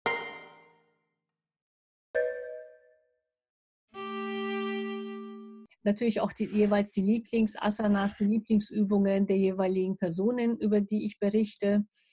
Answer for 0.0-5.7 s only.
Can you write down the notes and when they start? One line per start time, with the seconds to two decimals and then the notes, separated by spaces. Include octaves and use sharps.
0.06 A#4 C6
2.15 B4 C#5 D#5 G6 A6
3.94 A3 G4